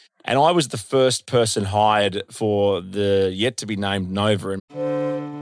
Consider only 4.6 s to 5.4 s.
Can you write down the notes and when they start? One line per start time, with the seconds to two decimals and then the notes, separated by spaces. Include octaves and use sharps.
4.74 D3 C5